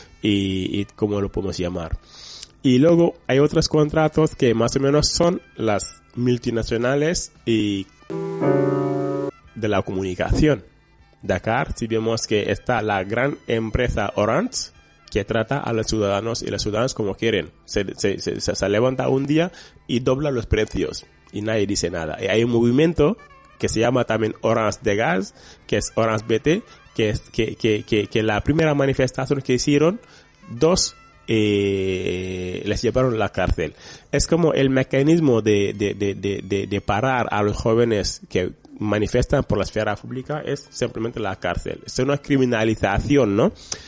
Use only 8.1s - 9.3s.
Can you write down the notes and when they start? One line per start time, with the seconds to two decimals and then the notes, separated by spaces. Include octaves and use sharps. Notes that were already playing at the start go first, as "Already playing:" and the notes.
Already playing: E3 G3
8.41 C#3 G3 D4 F#4 C#5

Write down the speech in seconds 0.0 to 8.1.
y, y cómo lo podemos llamar. Y luego hay otros contratos que más o menos son las multinacionales y